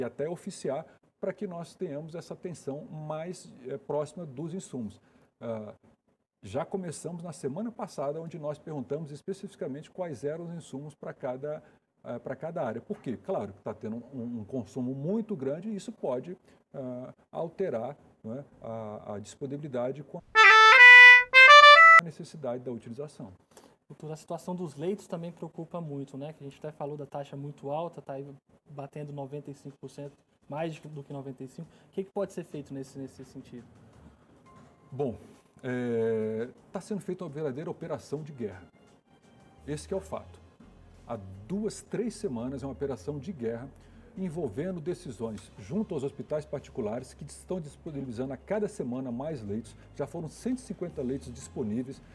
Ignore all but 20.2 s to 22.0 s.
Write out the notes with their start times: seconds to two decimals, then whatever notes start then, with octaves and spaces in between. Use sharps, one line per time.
20.36 A4
20.44 G4
20.50 A4
20.72 C5
20.78 B4
21.34 C5
21.48 D5
21.62 D5
21.76 E5